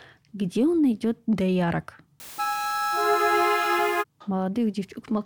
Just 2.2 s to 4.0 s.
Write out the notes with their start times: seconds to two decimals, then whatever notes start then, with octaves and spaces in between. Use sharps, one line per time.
2.39 G#5 E6
2.92 F4 G#4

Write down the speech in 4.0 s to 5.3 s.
Молодых девчонок.